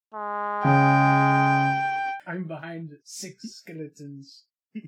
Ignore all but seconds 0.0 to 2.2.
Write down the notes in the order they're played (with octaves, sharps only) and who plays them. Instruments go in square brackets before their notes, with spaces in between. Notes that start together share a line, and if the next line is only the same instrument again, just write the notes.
[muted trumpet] G#3
[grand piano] C#3 [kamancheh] G5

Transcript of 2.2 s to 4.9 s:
I'm behind six skeletons.